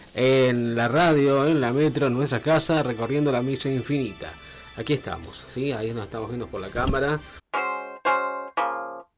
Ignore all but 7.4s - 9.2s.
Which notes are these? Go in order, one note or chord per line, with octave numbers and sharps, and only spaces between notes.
G#3 C#4 F#4 C5
G#3 C#4 F#4 C5
C#3 F3 A#3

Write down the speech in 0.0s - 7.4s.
en la radio, en la metro, en nuestra casa, recorriendo la milla infinita. Aquí estamos, ¿sí? Ahí nos estamos viendo por la cámara.